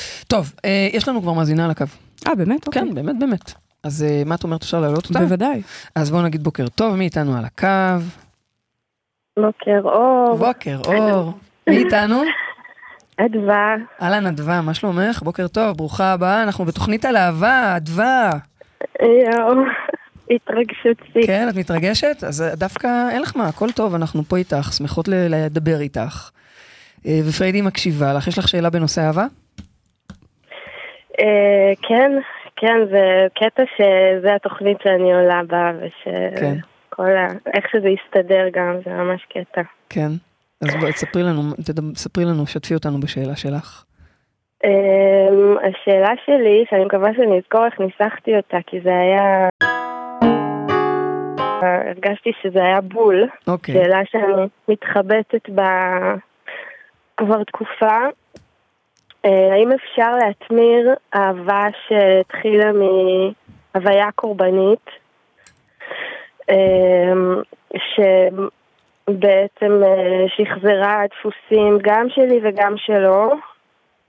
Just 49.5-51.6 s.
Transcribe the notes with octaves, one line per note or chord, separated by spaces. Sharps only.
B3 E4 G#6
D3 G#3 A#3
F#4 G#4 D5
G#3 C4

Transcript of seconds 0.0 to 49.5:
טוב, אה, יש לנו כבר מאזינה על הקו. אה, באמת? אוקיי. כן, באמת, באמת. אז אה, מה את אומרת, אפשר להעלות אותה? בוודאי. אז בואו נגיד בוקר טוב, מי איתנו על הקו? בוקר אור, בוקר אור. מי איתנו? אדווה, אהלן אדווה, מה שלומך? בוקר טוב, ברוכה הבאה, אנחנו בתוכנית על אהבה, אדווה. יואו, התרגשות שיא. כן, את מתרגשת? אז דווקא אין לך מה, הכל טוב, אנחנו פה איתך, שמחות לדבר איתך. אה, ופריידי מקשיבה לך, יש לך שאלה בנושא אהבה? אה, כן, כן, זה קטע שזה התוכנית שאני עולה בה, כן. ושכל ה... איך שזה יסתדר גם, זה ממש קטע. כן. אז בואי תספרי לנו, ספרי לנו, שתפי אותנו בשאלה שלך. אמ, השאלה שלי, שאני מקווה שאני אזכור איך ניסחתי אותה, כי זה היה,